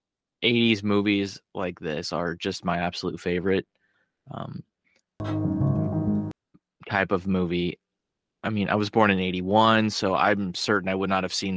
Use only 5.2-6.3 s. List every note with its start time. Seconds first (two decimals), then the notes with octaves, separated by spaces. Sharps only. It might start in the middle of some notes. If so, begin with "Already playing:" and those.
Already playing: G#1 G#2
5.28 D#3
5.44 F#2
5.61 G#1 C#3
5.75 G#1 D#3
5.92 D#3 E3
6.07 G#3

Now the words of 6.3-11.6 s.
type of movie. I mean, I was born in 81, so I'm certain I would not have seen